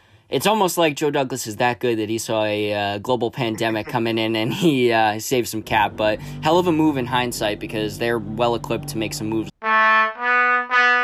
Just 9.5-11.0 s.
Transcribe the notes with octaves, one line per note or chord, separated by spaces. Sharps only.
A3
B3
B3